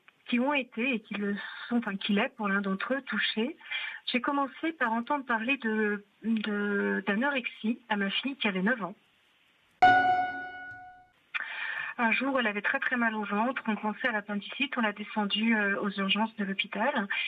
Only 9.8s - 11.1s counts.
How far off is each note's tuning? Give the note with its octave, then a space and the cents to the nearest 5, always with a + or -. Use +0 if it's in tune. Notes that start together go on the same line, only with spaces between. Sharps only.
F#5 -20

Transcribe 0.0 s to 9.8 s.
qui ont été et qui le sont, enfin qui l'est pour l'un d'entre eux, touchés. J'ai commencé par entendre parler de d'anorexie à ma fille qui avait 9 ans.